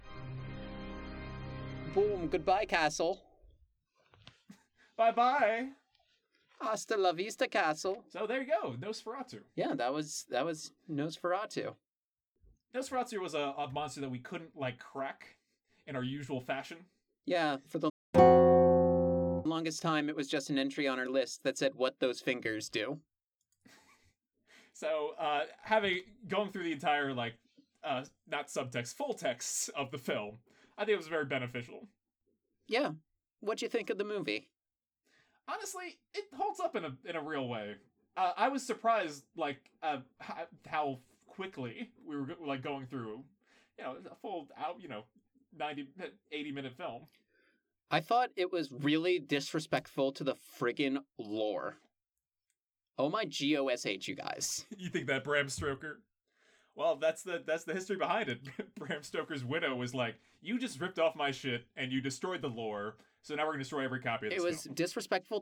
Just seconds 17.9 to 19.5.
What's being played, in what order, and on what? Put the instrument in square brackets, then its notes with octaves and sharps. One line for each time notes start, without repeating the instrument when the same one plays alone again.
[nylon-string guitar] F2 F#4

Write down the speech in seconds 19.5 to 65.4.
longest time, it was just an entry on our list that said what those fingers do. So uh, having going through the entire like uh, not subtext, full text of the film, I think it was very beneficial. Yeah. What'd you think of the movie? Honestly, it holds up in a in a real way. Uh, I was surprised, like uh, how, how quickly we were like going through, you know, a full out, you know, 90, 80 minute film. I thought it was really disrespectful to the friggin' lore. Oh my GOSH, you guys. You think that Bram Stoker? Well, that's the that's the history behind it. Bram Stoker's widow was like, "You just ripped off my shit and you destroyed the lore, so now we're gonna destroy every copy of this." It was film." disrespectful